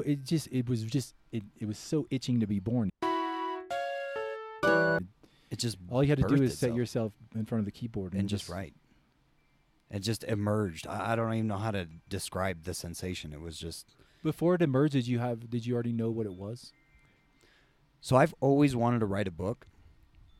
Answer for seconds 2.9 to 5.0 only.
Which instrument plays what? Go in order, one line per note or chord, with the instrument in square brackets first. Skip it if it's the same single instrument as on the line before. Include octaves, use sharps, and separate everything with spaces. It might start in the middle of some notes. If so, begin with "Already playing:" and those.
[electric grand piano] E4 F#4 [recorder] B5
[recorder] C#5 [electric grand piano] F5
[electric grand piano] A4
[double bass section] E3 [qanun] G3 C#5 [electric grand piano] D6 [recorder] F#6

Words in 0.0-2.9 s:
It just. It was just. It. It was so itching to be born.